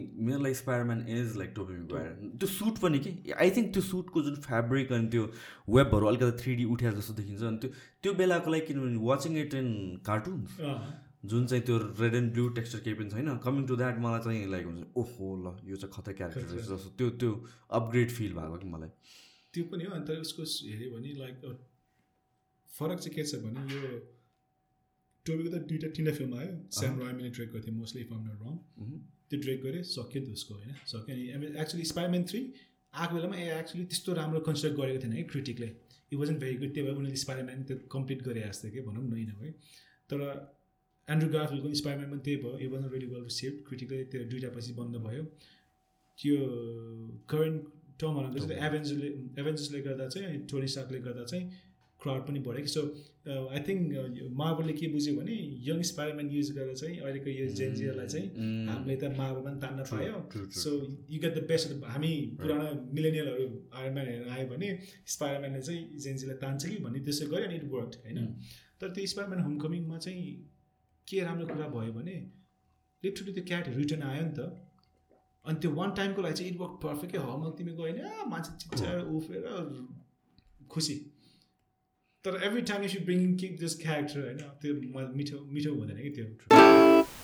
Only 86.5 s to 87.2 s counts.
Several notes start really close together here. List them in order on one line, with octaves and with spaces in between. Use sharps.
A4 C#4 E4 G4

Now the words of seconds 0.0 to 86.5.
मेरो लागि स्पाइडरम्यान इज लाइक मगुयर त्यो सुट पनि कि? आई थिङ्क त्यो सुटको जुन फेब्रिक अनि त्यो वेबहरू अलिकति थ्री डी उठ्या जस्तो देखिन्छ। अनि त्यो त्यो बेलाको लागि किनभने वाचिङ इट इन कार्टुन्स जुन चाहिँ त्यो रेड एन्ड ब्लू टेक्स्चर केही पनि छैन। कमिङ टु द्याट मलाई चाहिँ लाइक हुन्छ ओहो ल यो चाहिँ खतै क्यारेक्टर रहेछ जस्तो त्यो त्यो अपग्रेड फिल भएको कि मलाई। त्यो पनि हो। अन्त उसको हेऱ्यो भने लाइक फरक चाहिँ के छ भने यो टोबीको त दुइटा तिनवटा फिल्म आयो। स्याम रायमेले ड्रेक गर्थ्यो mostly if I'm not wrong त्यो ड्रेक गरेँ सक्यो उसको होइन? सक्यो अनि I mean actually Spiderman three आएको बेलामा ए एक्चुली त्यस्तो राम्रो कन्सिडर गरेको थिएन है क्रिटिकले इट वाजन भेरी गुड त्यही भएर उनीहरूले स्पाइरम्यान त्यो कम्प्लिट गरे जस्तो कि भनौँ न है तर एन्ड्रु गार्फिलको स्पाइरम्यान पनि त्यही भयो। It wasn't really well receive क्रिटिकले त्यो दुइटा पछि बन्द भयो। त्यो करेन्ट टर्म हलनको चाहिँ एभेन्जरले एभेन्जर्सले गर्दा चाहिँ टोनी गर्दा चाहिँ क्राउड पनि बढ्यो कि। सो आई थिङ्क मार्बलले के बुझ्यो भने यङ स्पाइरम्यान युज गरेर चाहिँ अहिलेको यो जेन्जियरलाई चाहिँ हामीले त मार्बलमा पनि तान्न पायो। So you get the best हामी पुरानो मिलेनियलहरू आयरम्यान हेरेर आयो भने स्पाइरम्यानले चाहिँ जेन्जीलाई तान्छ कि भन्ने त्यसो गऱ्यो अनि इट वर्क होइन? तर त्यो स्पाइरम्यान होमकमिङमा चाहिँ के राम्रो कुरा भयो भने लिटरली त्यो क्याट रिटर्न आयो नि त। अनि त्यो वान टाइमको लागि चाहिँ इट वर्क पर्फेक्टै हलमा तिमी गयो भने आ, मान्छे चिच्चाएर उफेर खुसी। तर every time you bring keep this character होइन त्यो मिठो मिठो हुँदैन कि त्यो